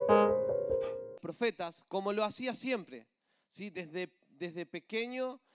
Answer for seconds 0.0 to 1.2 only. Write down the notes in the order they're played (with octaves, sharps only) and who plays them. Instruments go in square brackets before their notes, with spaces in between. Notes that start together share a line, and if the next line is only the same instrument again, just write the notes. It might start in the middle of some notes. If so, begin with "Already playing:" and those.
Already playing: [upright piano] B4 C#5
[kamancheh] G#3 [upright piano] A#4 C5
[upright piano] A#4 C5
B4 C#5
A#4 C5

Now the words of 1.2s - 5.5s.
profetas, como lo hacía siempre. ¿sí? Desde, desde pequeño